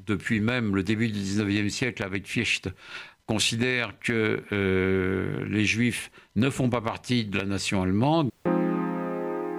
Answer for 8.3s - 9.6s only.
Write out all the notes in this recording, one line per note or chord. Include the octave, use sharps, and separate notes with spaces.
F3 G#3 C4 D#4 G#4